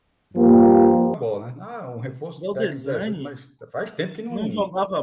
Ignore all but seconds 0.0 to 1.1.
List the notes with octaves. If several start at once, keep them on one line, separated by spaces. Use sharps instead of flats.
G2 F3 A#3 G4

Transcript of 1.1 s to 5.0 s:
bola, né? Ah, um reforço. Galdesani, mas faz tempo que não. Não jogava